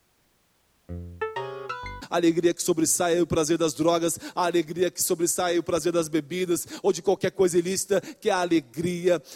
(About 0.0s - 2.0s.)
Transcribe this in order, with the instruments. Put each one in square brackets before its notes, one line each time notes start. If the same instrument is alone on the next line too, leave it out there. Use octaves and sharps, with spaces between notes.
[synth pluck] F2
A4
[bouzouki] C3 C#4 G#4 [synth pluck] A#5
[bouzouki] B4 [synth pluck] E6 F6
[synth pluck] G1 C7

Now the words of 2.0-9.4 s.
A alegria que sobressai o prazer das drogas. A alegria que sobressai o prazer das bebidas. Ou de qualquer coisa ilícita. Que é a alegria